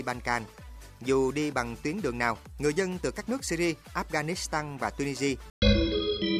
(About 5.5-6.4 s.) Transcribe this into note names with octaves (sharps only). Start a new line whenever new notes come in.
G#1 C#2 G2 G#3 B4 C#5
E4
G#4
G3 E4